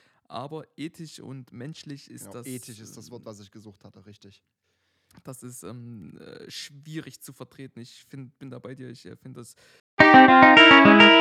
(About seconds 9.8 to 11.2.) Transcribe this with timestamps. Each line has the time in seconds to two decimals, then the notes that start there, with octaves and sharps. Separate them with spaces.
10.00 D#4 G4
10.14 C4
10.28 C4 F4
10.42 D#4
10.57 E4 A#4
10.71 C#4
10.85 G#3 E4
11.00 A#4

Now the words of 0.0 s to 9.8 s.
aber ethisch und menschlich ist Genau, das. ethisch ist das Wort, was ich gesucht hatte, richtig. Das ist ähm, äh, schwierig zu vertreten. Ich find, bin da bei dir, ich äh, finde das